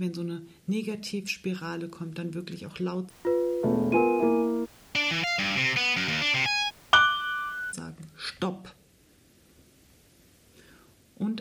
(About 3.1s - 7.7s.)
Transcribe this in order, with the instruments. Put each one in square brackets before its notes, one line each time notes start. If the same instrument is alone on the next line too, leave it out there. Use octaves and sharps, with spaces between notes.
[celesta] F4 B4
[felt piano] E1 A3
[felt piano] B3 F4 [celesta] A#4 G#5 D#7
[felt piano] A#3 E4
[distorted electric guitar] D4
E3
F5
G2
C3
B3
F#2
D#2
D4
C3
G#5
[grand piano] D6 F#6 G7